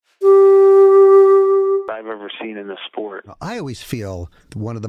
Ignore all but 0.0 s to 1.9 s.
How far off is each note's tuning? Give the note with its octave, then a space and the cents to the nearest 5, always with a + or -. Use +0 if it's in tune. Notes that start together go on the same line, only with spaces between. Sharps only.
G4 -10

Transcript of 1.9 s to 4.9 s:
I've ever seen in the sport. I always feel one of the